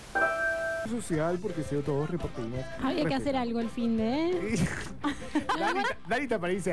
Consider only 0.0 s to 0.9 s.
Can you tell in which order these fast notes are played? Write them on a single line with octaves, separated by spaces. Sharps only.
G5 D6 E5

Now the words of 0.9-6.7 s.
social porque no todos repartimos. Había que hacer algo el fin de, ¿eh? Dani te aparece